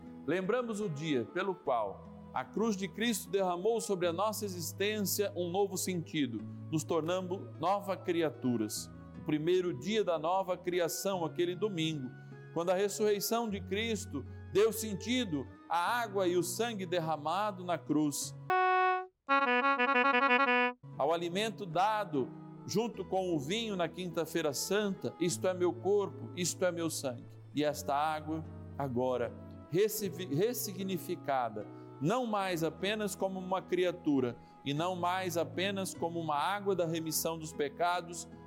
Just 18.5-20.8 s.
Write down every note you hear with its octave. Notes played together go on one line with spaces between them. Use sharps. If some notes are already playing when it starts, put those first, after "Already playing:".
Already playing: F#4
C#4
C#4
B3
C#4
B3
C#4
B3
C#4
B3
C#4
B3
C#4
B3